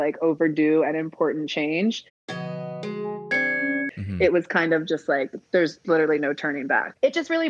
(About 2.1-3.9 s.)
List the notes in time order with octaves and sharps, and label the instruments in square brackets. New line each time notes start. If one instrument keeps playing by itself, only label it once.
[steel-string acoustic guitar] B2 B3 D#5 [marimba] D3 F3 G#6
[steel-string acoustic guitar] G#3 [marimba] F#4 G#4
[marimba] G#5
[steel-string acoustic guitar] C4 D4 [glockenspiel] G#6 C#7
[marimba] C#4